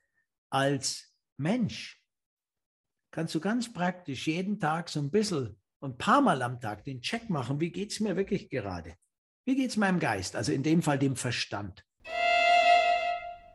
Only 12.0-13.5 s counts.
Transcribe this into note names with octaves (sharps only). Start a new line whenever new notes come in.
E5 F5